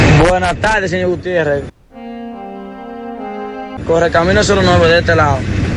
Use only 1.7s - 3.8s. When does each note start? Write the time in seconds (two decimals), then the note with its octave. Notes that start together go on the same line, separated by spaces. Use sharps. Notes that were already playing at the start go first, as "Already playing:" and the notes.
1.92 A#3 C4
2.33 G3 C4
2.75 A#3
3.16 G#3 C4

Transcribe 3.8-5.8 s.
Corre camino 09 de este lado.